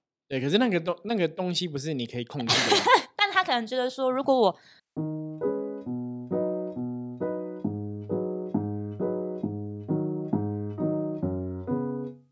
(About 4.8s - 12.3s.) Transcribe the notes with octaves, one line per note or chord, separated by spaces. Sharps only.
D#3
G#3 C#4 G#4 B4
B2
F#3 D#4 B4 D#5
B2
F#3 D#4 B4 D#5
G#2
F#3 D#4 G#4 B4
G#2
F#3 D#4 G#4 B4
G#2
D#3 F#3 D#4
G#2
D#3 F#3 D#4
F#2
C#3 B3